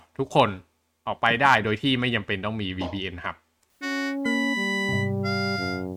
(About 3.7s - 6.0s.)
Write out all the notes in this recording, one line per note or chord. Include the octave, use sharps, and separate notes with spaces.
C#4 F#4
A#3 B5
G3
G#2 C3
F5
F#2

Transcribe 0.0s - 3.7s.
ทุกคน ออกไปได้โดยที่ไม่จำเป็นต้องมี VPN ครับ